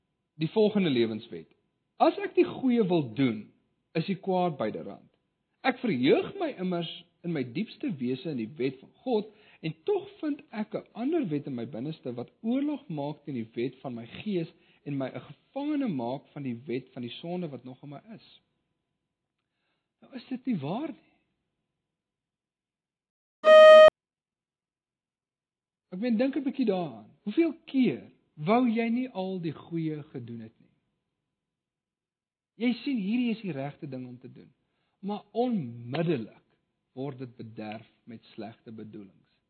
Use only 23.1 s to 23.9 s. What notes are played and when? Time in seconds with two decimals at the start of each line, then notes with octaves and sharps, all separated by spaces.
23.45 D#5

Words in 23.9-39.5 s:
Ek meen dink 'n bietjie daaraan. Hoeveel keer wou jy nie al die goeie gedoen het nie? Jy sien hierdie is die regte ding om te doen. Maar onmiddellik word dit bederf met slegte bedoelings.